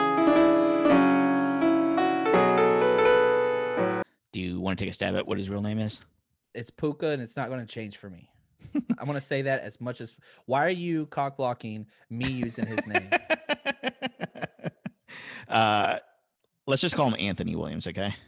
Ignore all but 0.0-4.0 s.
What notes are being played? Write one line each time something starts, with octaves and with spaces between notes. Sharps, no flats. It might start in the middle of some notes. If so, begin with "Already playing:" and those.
Already playing: C#3 E3 G#4
E4
D4
E4
D4
C#3 F#3 C#4
E4
F#4
A4
B2 F#3 G#4
A4
B4
A4
B4
A2 F#3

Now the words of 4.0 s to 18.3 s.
Do you want to take a stab at what his real name is? It's Pooka, and it's not going to change for me. I want to say that as much as why are you cock blocking me using his name? uh, let's just call him Anthony Williams, okay?